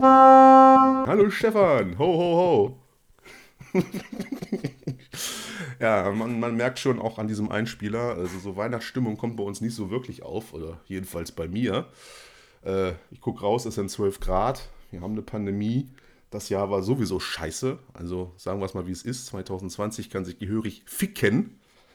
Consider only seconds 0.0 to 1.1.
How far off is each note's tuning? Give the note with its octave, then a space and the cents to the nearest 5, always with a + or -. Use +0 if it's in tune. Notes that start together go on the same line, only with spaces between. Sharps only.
C4 +20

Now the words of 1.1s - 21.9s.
Hallo Stefan. Ho, ho, ho. ja, man, man merkt schon auch an diesem Einspieler, also so Weihnachtsstimmung kommt bei uns nicht so wirklich auf, oder jedenfalls bei mir. Äh, ich gucke raus, es sind 12 Grad. Wir haben eine Pandemie. Das Jahr war sowieso scheiße. Also sagen wir es mal, wie es ist. 2020 kann sich gehörig ficken.